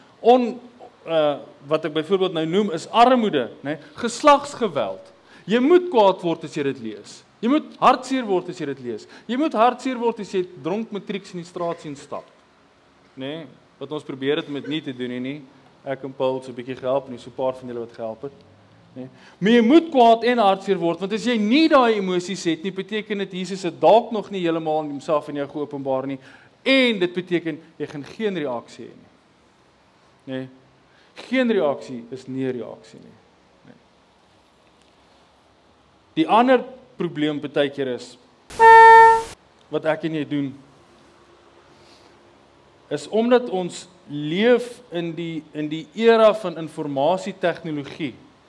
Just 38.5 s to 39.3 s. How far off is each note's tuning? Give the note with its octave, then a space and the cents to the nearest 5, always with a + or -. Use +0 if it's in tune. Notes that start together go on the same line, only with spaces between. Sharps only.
A4 +45